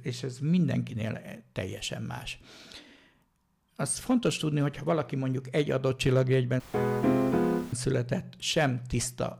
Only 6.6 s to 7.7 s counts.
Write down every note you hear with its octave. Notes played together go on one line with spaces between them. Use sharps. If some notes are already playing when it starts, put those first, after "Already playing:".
B2 G#3 B3
C3 G#3 C4 F4
F3 G#3 B3 F4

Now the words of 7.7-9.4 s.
született, sem tiszta